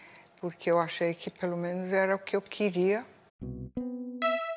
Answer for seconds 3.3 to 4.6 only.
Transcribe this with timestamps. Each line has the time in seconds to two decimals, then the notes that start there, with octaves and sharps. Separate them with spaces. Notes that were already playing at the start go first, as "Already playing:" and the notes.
3.41 C2 B2
3.77 B3 C4
4.22 E5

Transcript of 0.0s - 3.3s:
porque eu achei que pelo menos era o que eu queria